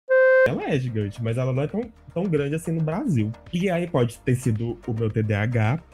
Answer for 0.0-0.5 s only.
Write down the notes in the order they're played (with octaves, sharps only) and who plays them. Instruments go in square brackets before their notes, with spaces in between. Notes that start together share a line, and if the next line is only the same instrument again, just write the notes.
[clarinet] C5